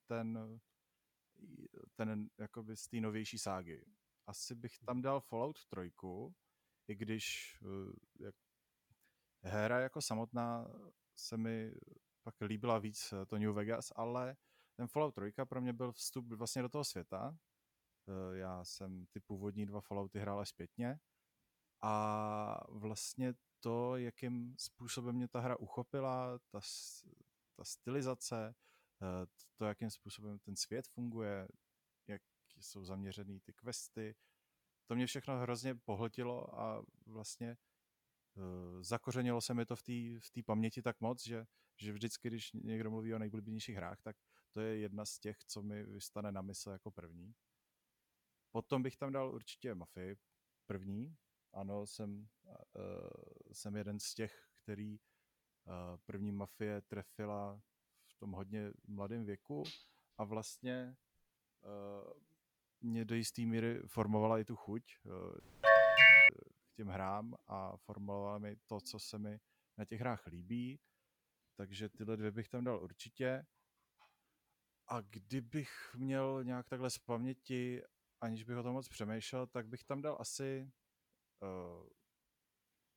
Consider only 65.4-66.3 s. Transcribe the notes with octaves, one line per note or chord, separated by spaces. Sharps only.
C#5 E5 C#6 G6 A6 A#6
A6
G6 A6 B6 C#7 D7 F7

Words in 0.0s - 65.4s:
ten, ten jakoby z té novější ságy. Asi bych tam dal Fallout 3, i když eh, jak, hra jako samotná se mi pak líbila víc eh, to New Vegas, ale ten Fallout 3 pro mě byl vstup vlastně do toho světa. Eh, já jsem ty původní dva Fallouty hrál až zpětně a vlastně to, jakým způsobem mě ta hra uchopila, ta, ta stylizace, to, jakým způsobem ten svět funguje, jsou zaměřený ty questy, to mě všechno hrozně pohltilo a vlastně Eh, zakořenilo se mi to v té v paměti tak moc, že, že vždycky, když někdo mluví o nejblíbenějších hrách, tak to je jedna z těch, co mi vystane na mysl jako první. Potom bych tam dal určitě Mafii první. Ano, jsem, uh, jsem jeden z těch, který uh, první Mafie trefila v tom hodně mladém věku a vlastně uh, mě do jisté míry formovala i tu chuť